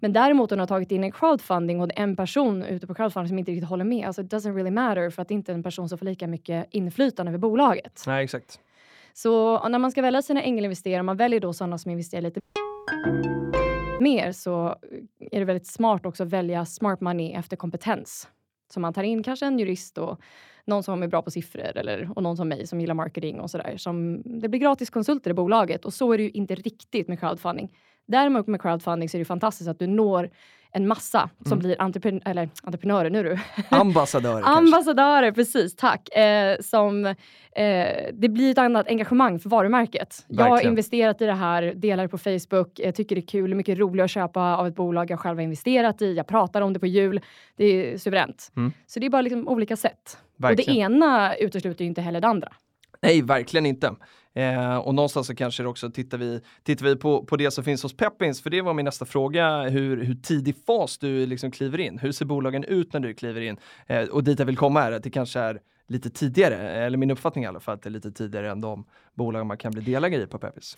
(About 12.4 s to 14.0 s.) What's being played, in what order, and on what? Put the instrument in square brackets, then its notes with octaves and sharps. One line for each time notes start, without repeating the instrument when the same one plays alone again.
[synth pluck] G#4 G#5 C#6
[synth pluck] D#4 G#6 [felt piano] G6
[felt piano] C#2 E4 G6
[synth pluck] A5
[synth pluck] G#1 G#4 D7 [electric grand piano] C5 C6